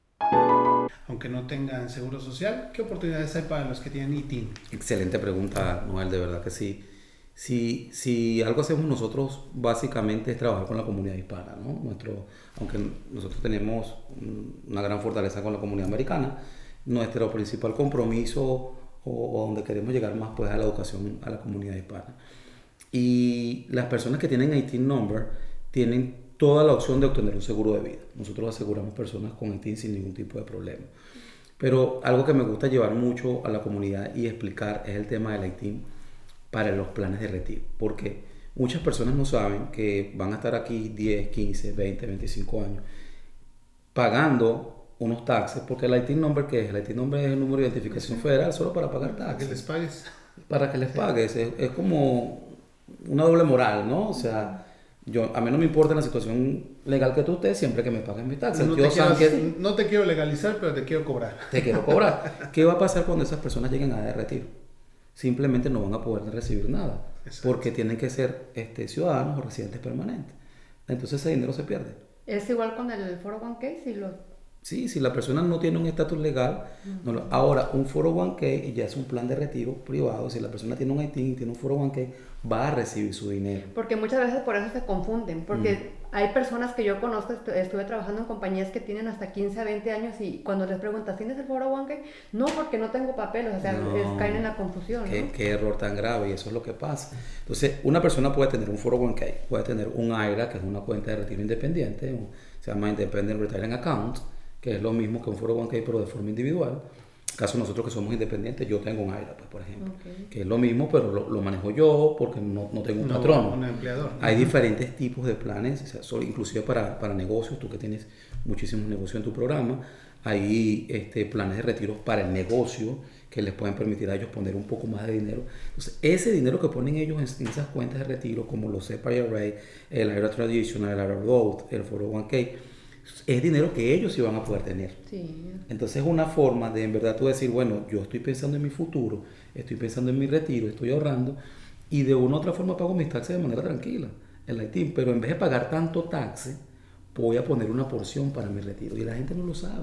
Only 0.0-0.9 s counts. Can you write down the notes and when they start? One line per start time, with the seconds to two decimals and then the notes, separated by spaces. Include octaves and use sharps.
0.21 G#5
0.32 B2 A3 D4 G#4 B4 A5
0.49 B5
0.65 B5